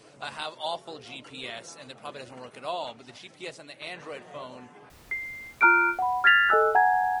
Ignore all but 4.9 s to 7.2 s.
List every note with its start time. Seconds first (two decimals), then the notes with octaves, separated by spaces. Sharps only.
5.11 C7
5.61 F4 A#5 F6 F#6 D7
5.99 F#5 B5
6.24 F6 G#6 A6 B6 F7
6.49 A4 D#5 G#5 E6 F#6
6.75 F#5 G#5 A#5 G#6